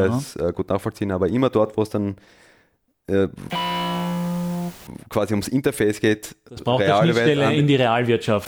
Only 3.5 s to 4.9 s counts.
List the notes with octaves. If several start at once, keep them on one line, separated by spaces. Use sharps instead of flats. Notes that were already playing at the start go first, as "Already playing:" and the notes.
F3 B5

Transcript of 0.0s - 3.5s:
alles äh, gut nachvollziehen, aber immer dort, wo es dann äh,